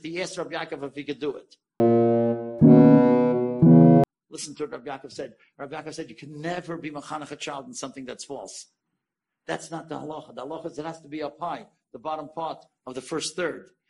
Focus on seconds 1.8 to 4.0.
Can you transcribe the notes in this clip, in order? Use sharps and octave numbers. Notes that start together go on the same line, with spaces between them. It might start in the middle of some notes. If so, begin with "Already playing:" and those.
Already playing: A#2
B2 D#3 A#3 C#4
C#3 E3 B3